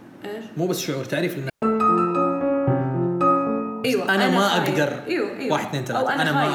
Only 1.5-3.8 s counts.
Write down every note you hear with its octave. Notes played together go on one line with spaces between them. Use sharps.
A3 E6
D#6
F3
E6
C#4 D#6
C#4
C3
F3
C#4 D#6
A3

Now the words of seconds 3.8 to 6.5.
أيوه أنا, ما خايف. أقدر أيوه أيوه. واحد اثنين ثلاثة. أنا, أنا ما.